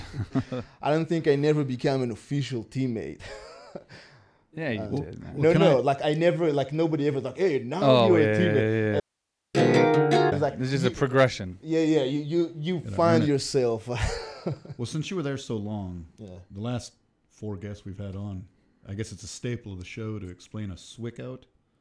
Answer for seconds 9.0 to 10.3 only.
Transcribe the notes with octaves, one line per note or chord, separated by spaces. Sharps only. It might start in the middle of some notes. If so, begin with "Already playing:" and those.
B2 D#3 F3 G#3
D#3 A#4 G5 D6
D3
F4 F#4 G#4 A#5